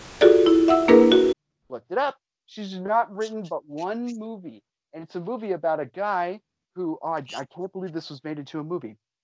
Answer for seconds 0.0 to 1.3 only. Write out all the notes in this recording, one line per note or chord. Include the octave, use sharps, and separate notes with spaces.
F4 F#4 G#4 A4 D5
E4
E5 F#5 E6
A#3 D4 E4 G#4 A#4 B4
F#4